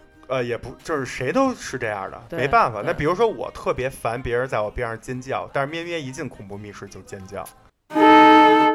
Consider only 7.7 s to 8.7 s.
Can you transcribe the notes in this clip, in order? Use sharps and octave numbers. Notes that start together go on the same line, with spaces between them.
D#4 A4